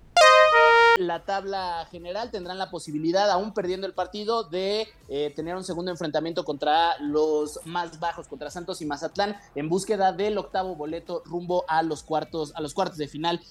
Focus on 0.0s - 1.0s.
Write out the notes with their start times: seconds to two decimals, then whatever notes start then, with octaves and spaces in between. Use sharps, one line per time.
0.17 F5
0.21 C5 D#5
0.54 A#4